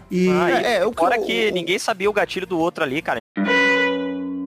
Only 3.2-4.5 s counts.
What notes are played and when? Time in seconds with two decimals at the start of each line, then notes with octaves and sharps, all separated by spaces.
3.37 G2
3.46 F#2 B4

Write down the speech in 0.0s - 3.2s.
E. Ah, É, é, o que que o- ninguém sabia o gatilho do outro ali, cara.